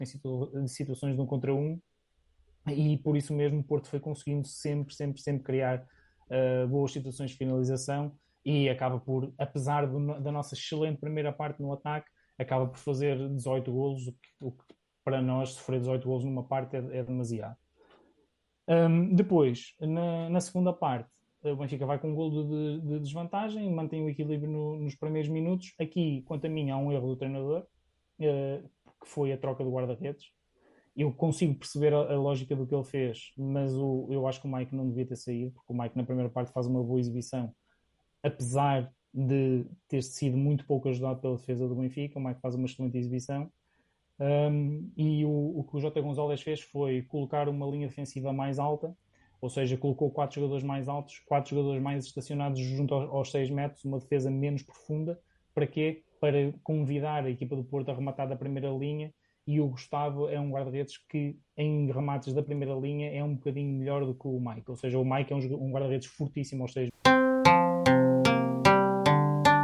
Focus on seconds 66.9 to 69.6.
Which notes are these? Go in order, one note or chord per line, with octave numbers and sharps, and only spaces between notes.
C4
F3
C3
A#3
G3
D3
D4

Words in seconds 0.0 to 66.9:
em situ, situações de um contra um, e por isso mesmo o Porto foi conseguindo sempre, sempre, sempre criar uh, boas situações de finalização e acaba por, apesar do, da nossa excelente primeira parte no ataque, acaba por fazer 18 golos, o que, o que para nós sofrer 18 golos numa parte é, é demasiado. Um, depois, na, na segunda parte, o Benfica vai com um gol de, de, desvantagem, mantém o equilíbrio no, nos primeiros minutos. Aqui, quanto a mim, há um erro do treinador, uh, que foi a troca do guarda-redes. Eu consigo perceber a, a, lógica do que ele fez, mas o, eu acho que o Mike não devia ter saído, porque o Mike na primeira parte faz uma boa exibição, apesar de ter sido muito pouco ajudado pela defesa do Benfica. O Mike faz uma excelente exibição. Um, e o, o, que o Jota Gonzalez fez foi colocar uma linha defensiva mais alta ou seja, colocou quatro jogadores mais altos, quatro jogadores mais estacionados junto aos 6 metros, uma defesa menos profunda. Para quê? Para convidar a equipa do Porto a rematar da primeira linha. E o Gustavo é um guarda-redes que em remates da primeira linha é um bocadinho melhor do que o Mike, ou seja, o Mike é um, guarda-redes fortíssimo aos 6